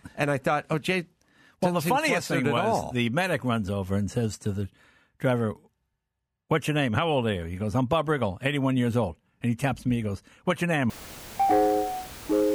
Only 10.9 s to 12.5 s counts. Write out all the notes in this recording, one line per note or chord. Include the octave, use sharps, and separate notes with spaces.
G5
D#4 G#4 C5 F#5
D#4 G#4 C5